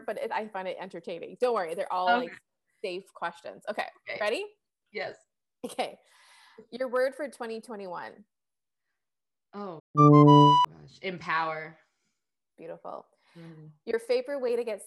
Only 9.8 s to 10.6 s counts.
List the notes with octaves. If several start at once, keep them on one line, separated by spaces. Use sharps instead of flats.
D3 D6
C6
B5